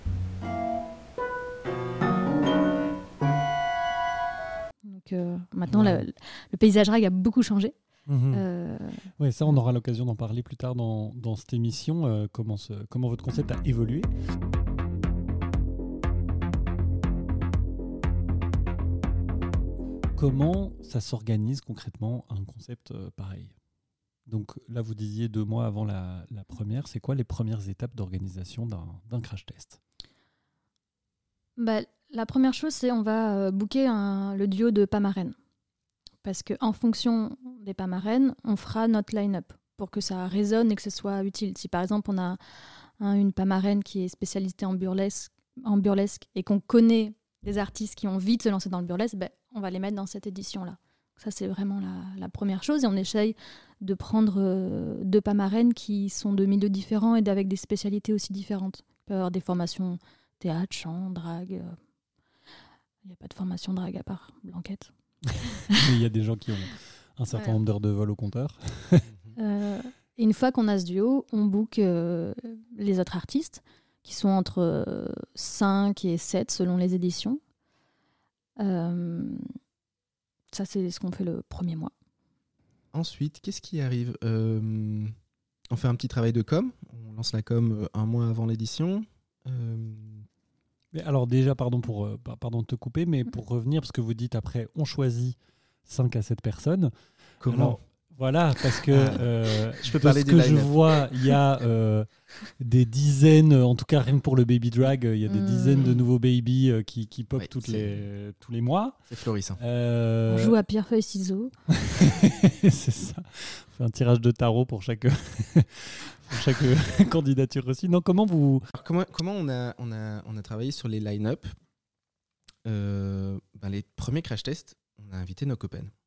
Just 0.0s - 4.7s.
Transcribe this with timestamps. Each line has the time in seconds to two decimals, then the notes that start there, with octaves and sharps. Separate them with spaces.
0.05 F#2
0.41 E3 A#3 E4 F5
1.18 B4
1.65 B2 F3
2.01 D#2 F#3 A#3 D#6 A6
2.26 D3 C#4 A#4
2.43 G2 F#3 C#4 B4 D#5 G7
3.21 D3 C#4 F5 F#5 G#5 B5 C#6 D7
4.37 E5